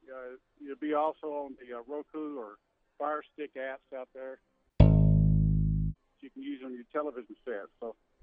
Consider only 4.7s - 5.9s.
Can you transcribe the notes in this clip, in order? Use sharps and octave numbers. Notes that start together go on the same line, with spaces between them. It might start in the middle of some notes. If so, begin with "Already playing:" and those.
G#1